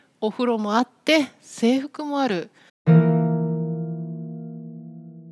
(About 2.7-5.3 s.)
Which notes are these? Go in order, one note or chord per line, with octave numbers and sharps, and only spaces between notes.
E3 F3 A#3 A#4